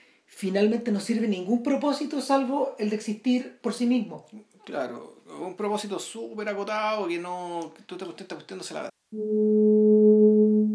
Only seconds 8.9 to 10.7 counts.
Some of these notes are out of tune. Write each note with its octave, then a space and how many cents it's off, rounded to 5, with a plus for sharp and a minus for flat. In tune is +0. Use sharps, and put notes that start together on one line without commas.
G#3 +45